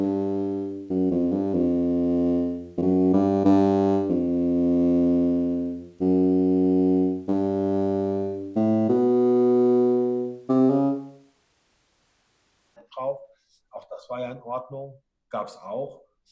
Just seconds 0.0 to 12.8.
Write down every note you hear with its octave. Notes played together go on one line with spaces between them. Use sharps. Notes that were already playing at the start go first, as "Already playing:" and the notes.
Already playing: G2
F#2
F2
G2
F2
F2
F#2
G2
G2
F2
F#2
G2
A2
B2
C3
C#3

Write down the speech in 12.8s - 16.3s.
Bock drauf. Auch das war ja in Ordnung, gab es auch.